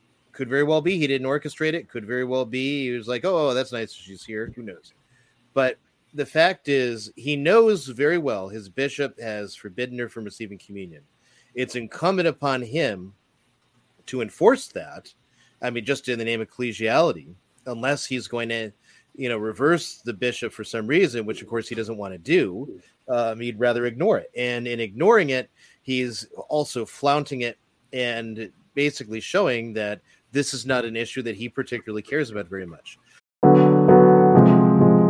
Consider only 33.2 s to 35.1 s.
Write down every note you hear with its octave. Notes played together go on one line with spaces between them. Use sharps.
D3 F#3 B3
D3 F#3 B3
C3 F3 G#3
C3 F3 G#3